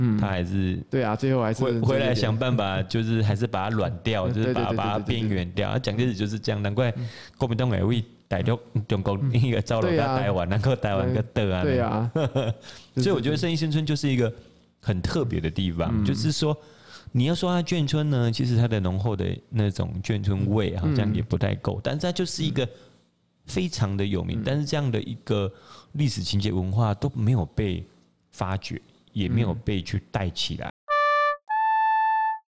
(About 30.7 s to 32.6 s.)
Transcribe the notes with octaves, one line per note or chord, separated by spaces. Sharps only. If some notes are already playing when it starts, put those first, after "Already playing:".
D5
A5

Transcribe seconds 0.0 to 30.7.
他还是对啊，最后还是回回来想办法，就是还是把他软掉，就是把把他边缘掉。啊，蒋介石就是这样，难怪国民党也会逮到中国那个招了他逮完，能够逮完个的啊，对啊，所以我觉得胜利新村就是一个。很特别的地方，就是说，你要说它眷村呢，其实它的浓厚的那种眷村味好像也不太够，但是它就是一个非常的有名，但是这样的一个历史情节文化都没有被发掘，也没有被去带起来。